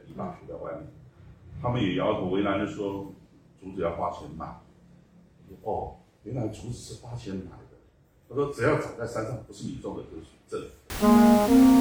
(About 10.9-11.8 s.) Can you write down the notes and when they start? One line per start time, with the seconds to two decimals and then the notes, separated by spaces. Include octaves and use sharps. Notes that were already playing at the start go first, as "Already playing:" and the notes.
11.01 G#3 A#3
11.47 A#3 C4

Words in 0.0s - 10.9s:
泥巴铺在外面。他们也摇头为难的说，竹子要花钱买。哦，原来竹子是花钱买的。他说只要长在山上，不是你种的，就是政府的，